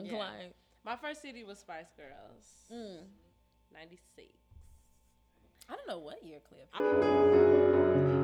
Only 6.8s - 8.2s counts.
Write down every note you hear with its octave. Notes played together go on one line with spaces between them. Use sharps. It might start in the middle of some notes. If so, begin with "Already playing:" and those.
Already playing: D4 G#4 B4
F#2
G#4
F#2
F#2 F#4
D4
F#2
C#3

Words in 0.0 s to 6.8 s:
Yeah. Like, My first CD was Spice Girls. mm. 96. I don't know what year Cleopatra.